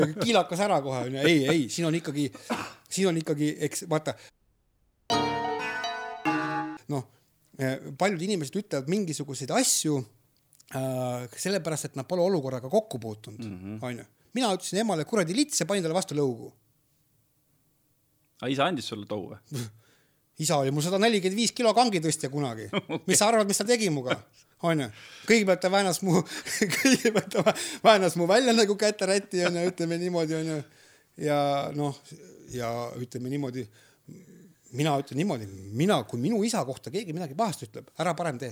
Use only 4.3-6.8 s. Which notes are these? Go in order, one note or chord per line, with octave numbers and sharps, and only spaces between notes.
D2 A2 D3 A#4 F5 A#5 D#6
A4 F#5
A3 B3
F5
B2 D3 D#4 G#5 D6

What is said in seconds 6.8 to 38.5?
noh, paljud inimesed ütlevad mingisuguseid asju äh, sellepärast, et nad pole olukorraga kokku puutunud, mhm. onju. mina ütlesin emale kuradi lits ja panin talle vastu lõugu. aga isa andis sulle tou või? isa oli mul sada nelikümmend viis kilo kangitõstja kunagi okay.. mis sa arvad, mis ta tegi muga? onju, kõigepealt ta väänas mu kõigepealt ta väänas mu välja nagu käterätti onju, ütleme niimoodi onju. ja noh, ja ütleme niimoodi, mina ütlen niimoodi, mina, kui minu isa kohta keegi midagi pahasti ütleb, ära parem tee